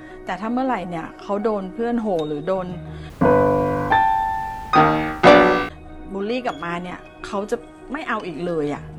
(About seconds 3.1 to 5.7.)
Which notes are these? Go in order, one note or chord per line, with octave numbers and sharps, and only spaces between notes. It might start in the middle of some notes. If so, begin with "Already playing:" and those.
G1 B4
G5 A5 A6
D#2 D#3 D#6
A#1 F#3 B3 D4 D5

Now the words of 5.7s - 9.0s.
บูลลี่กลับมาเนี่ยเขาจะไม่เอาอีกเลยอะ่ะ